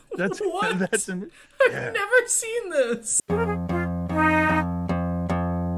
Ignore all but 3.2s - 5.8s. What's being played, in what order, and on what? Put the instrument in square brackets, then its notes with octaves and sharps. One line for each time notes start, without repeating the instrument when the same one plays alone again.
[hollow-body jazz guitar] F2 [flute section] G#4
[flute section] A#4
G#4
[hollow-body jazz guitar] F2 [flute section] F4
[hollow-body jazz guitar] F2 [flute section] D#4
[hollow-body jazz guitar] F2
F2
F2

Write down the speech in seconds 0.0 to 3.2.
That's What? that's. in- I've Yeah. never seen this.